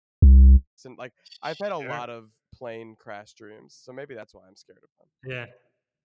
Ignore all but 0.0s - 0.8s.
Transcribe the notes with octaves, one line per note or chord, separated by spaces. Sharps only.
C2